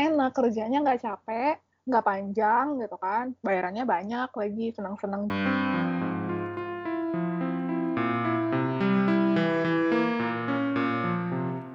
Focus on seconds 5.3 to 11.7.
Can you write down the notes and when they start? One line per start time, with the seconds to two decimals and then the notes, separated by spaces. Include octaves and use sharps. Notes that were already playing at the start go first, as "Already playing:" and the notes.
Already playing: G2
5.46 C4
5.74 F3
6.01 G#2
6.29 F4
6.57 F4
6.85 E4
7.14 F3
7.41 C4
7.69 E4
7.97 A#2
8.25 E4
8.52 C3
8.80 G3
9.08 E4
9.36 E3
9.65 E3
9.92 A#3
10.19 A#2
10.48 C#4
10.76 A#2
11.04 F3
11.32 C3